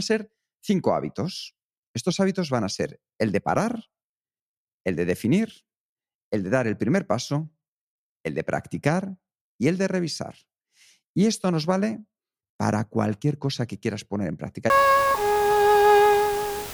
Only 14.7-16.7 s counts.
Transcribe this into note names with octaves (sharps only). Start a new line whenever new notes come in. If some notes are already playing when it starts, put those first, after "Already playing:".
Already playing: C#5
G#4